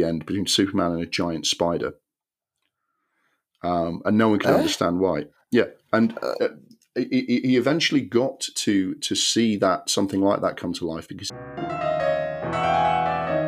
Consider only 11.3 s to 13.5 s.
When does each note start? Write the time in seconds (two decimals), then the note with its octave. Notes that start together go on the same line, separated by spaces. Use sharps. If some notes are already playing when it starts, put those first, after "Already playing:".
Already playing: C#2 B2
11.57 D#2 D3 F3 F5
11.70 E5
11.81 D#5 F5
12.00 C#5 D#5
12.42 E2 B2
12.53 E5 F#5
12.63 F5 G5
12.74 F#5 G#5
12.85 E5 F#5
13.06 D5 E5
13.21 E5
13.27 D#3 C#5 D#5